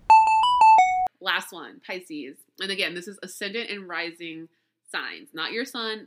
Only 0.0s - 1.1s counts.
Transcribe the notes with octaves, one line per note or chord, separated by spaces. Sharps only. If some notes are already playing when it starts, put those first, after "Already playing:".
A5
A5
B5
A5
F#5